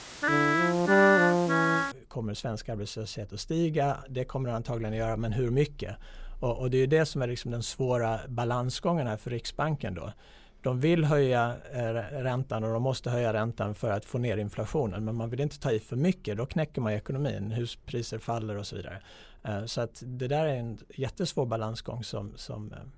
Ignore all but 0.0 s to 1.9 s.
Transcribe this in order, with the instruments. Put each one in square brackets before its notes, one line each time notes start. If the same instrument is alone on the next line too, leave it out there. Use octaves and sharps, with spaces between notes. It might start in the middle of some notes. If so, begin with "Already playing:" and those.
[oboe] D4
[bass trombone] D3 [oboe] E4
[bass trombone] F3
[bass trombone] G3 [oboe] D4
[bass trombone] F3
[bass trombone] E3 [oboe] C#4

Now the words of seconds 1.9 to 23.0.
kommer svensk arbetslöshet att stiga? Det kommer den antagligen att göra, men hur mycket? Och, och det är det som är liksom den svåra balansgången här för Riksbanken då. De vill höja eh, räntan och de måste höja räntan för att få ner inflationen men man vill inte ta i för mycket, då knäcker man ekonomin, huspriser faller och så vidare. Eh, så att det där är en jättesvår balansgång som, som eh,